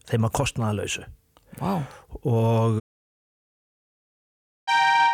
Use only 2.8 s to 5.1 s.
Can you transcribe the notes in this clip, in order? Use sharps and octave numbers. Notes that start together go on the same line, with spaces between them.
G5 A#5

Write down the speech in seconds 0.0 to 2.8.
þeim að kostnaða lausu wow. og